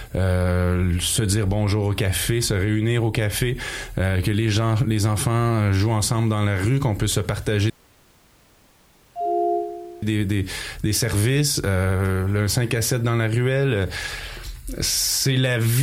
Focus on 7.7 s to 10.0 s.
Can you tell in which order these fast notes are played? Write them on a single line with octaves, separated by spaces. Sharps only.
F5 G#4 F4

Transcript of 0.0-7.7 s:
euh, se dire bonjour au café, se réunir au café, euh, que les gens, les enfants jouent ensemble dans la rue, qu'on peut se partager